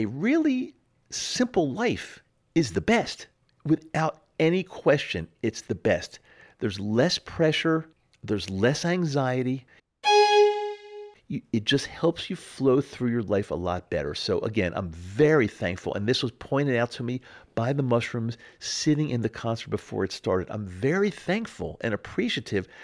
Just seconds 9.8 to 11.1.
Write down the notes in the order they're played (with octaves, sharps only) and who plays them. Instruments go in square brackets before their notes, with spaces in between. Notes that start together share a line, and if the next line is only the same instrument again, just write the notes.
[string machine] G#4 [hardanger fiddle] G#5